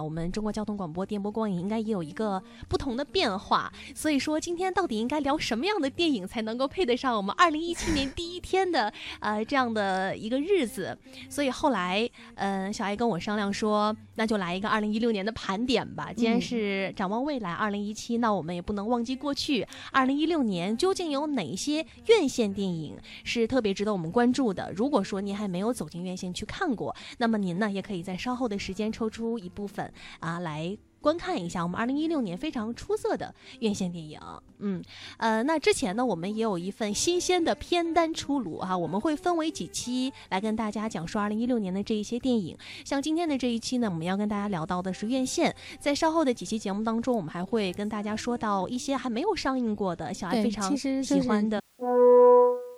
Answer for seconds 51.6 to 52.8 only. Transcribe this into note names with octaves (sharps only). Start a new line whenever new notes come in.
B3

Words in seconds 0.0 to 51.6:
我们中国交通广播电波光影应该也有一个不同的变化，所以说今天到底应该聊什么样的电？电影才能够配得上我们二零一七年第一天的呃这样的一个日子，所以后来嗯小艾跟我商量说，那就来一个二零一六年的盘点吧。既然是展望未来二零一七，那我们也不能忘记过去。二零一六年究竟有哪些院线电影是特别值得我们关注的？如果说您还没有走进院线去看过，那么您呢也可以在稍后的时间抽出一部分啊来。观看一下我们二零一六年非常出色的院线电影，嗯，呃，那之前呢，我们也有一份新鲜的片单出炉啊，我们会分为几期来跟大家讲述二零一六年的这一些电影。像今天的这一期呢，我们要跟大家聊到的是院线，在稍后的几期节目当中，我们还会跟大家说到一些还没有上映过的小爱非常喜欢的。